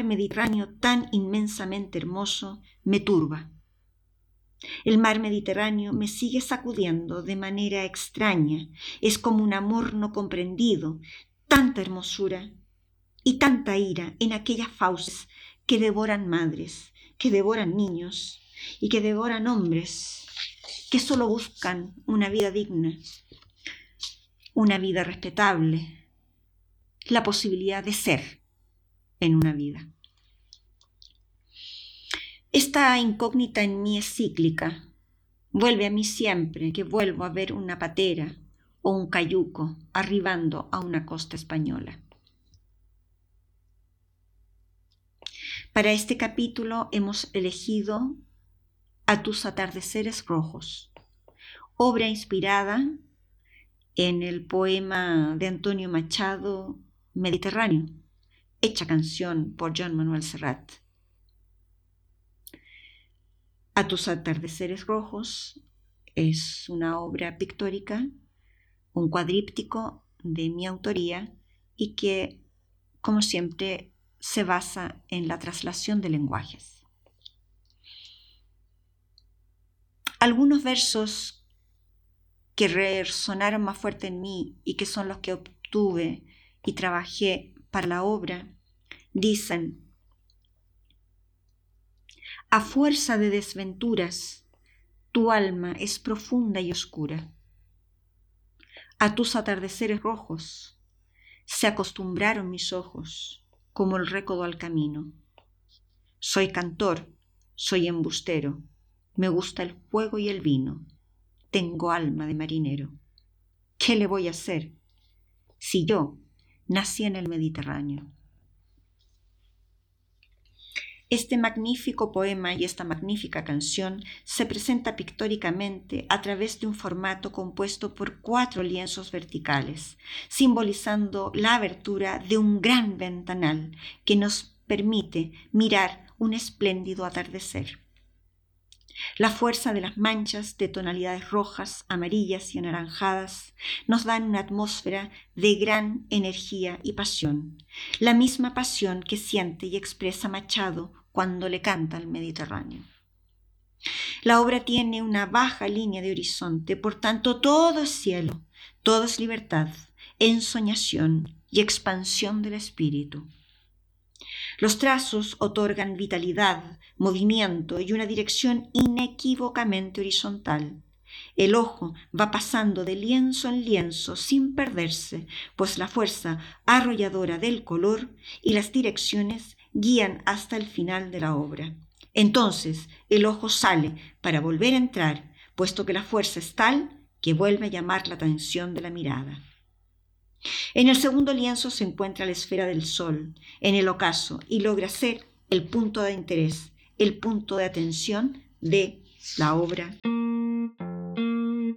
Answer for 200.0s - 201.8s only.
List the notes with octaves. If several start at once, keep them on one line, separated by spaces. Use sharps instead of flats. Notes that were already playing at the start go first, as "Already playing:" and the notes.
A#3
F2
A#3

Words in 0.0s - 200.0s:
Mediterráneo tan inmensamente hermoso me turba. El mar Mediterráneo me sigue sacudiendo de manera extraña, es como un amor no comprendido, tanta hermosura y tanta ira en aquellas fauces que devoran madres, que devoran niños y que devoran hombres que solo buscan una vida digna, una vida respetable, la posibilidad de ser en una vida. Esta incógnita en mí es cíclica. Vuelve a mí siempre que vuelvo a ver una patera o un cayuco arribando a una costa española. Para este capítulo hemos elegido A tus atardeceres rojos, obra inspirada en el poema de Antonio Machado Mediterráneo, hecha canción por John Manuel Serrat. A tus atardeceres rojos es una obra pictórica, un cuadríptico de mi autoría y que, como siempre, se basa en la traslación de lenguajes. Algunos versos que resonaron más fuerte en mí y que son los que obtuve y trabajé para la obra, dicen, a fuerza de desventuras, tu alma es profunda y oscura. A tus atardeceres rojos se acostumbraron mis ojos como el récodo al camino. Soy cantor, soy embustero, me gusta el fuego y el vino, tengo alma de marinero. ¿Qué le voy a hacer si yo nací en el Mediterráneo? Este magnífico poema y esta magnífica canción se presenta pictóricamente a través de un formato compuesto por cuatro lienzos verticales, simbolizando la abertura de un gran ventanal que nos permite mirar un espléndido atardecer. La fuerza de las manchas de tonalidades rojas, amarillas y anaranjadas nos dan una atmósfera de gran energía y pasión, la misma pasión que siente y expresa Machado cuando le canta al Mediterráneo. La obra tiene una baja línea de horizonte, por tanto todo es cielo, todo es libertad, ensoñación y expansión del espíritu. Los trazos otorgan vitalidad, movimiento y una dirección inequívocamente horizontal. El ojo va pasando de lienzo en lienzo sin perderse, pues la fuerza arrolladora del color y las direcciones guían hasta el final de la obra. Entonces el ojo sale para volver a entrar, puesto que la fuerza es tal que vuelve a llamar la atención de la mirada. En el segundo lienzo se encuentra la esfera del sol en el ocaso y logra ser el punto de interés, el punto de atención de la obra